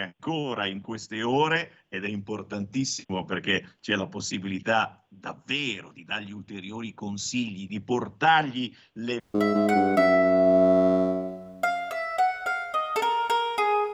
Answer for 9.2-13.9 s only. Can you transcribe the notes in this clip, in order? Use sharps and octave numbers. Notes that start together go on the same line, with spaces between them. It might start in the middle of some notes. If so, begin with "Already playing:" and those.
G#2
E5
G#2
F#5
G2
F#2 E5
F5
E5
F#5
F5
D#5
A4
A#4
A#4
G#4